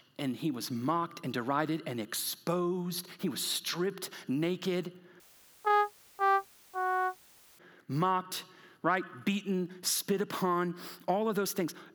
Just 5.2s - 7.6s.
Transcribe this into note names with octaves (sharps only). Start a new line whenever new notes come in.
G#4
G4
F#4